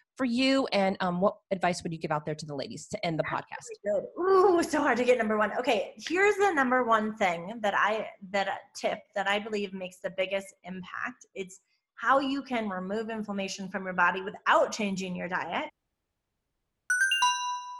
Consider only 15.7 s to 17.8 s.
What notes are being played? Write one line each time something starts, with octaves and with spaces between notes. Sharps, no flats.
F#6
G6
F7
B5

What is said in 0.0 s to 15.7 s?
for you, and um, what advice would you give out there to the ladies to end the podcast? Good. Ooh, so hard to get number one. Okay, here's the number one thing that I that uh, tip that I believe makes the biggest impact. It's how you can remove inflammation from your body without changing your diet,